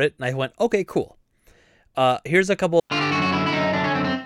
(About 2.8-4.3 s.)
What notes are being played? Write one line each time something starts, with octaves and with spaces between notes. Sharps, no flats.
D3 F4
G4
F#2 F#4
F#4
D3 E4
E4
F#2 D#4
D3 D4
C#4
F#2 C4
C4